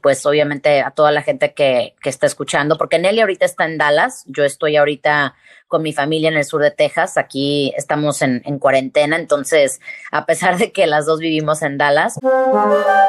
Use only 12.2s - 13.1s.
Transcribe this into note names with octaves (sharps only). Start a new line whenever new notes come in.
C4
G#3
D5
G5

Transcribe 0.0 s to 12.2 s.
pues obviamente a toda la gente que, que está escuchando, porque Nelly ahorita está en Dallas, yo estoy ahorita con mi familia en el sur de Texas, aquí estamos en, en cuarentena, entonces a pesar de que las dos vivimos en Dallas,